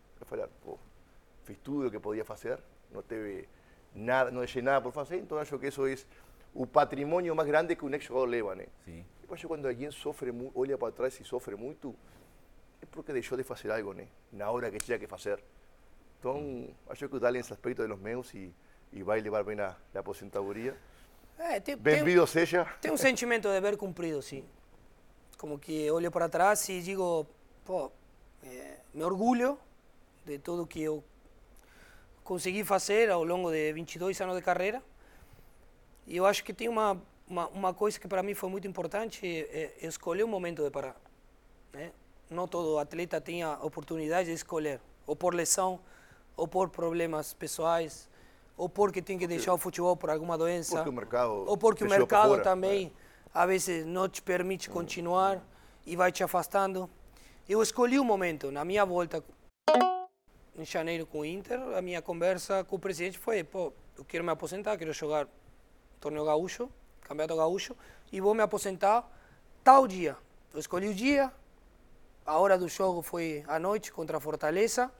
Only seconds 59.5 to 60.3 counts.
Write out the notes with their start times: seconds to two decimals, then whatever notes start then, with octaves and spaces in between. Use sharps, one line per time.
59.68 D#4
59.74 B3
59.81 F#4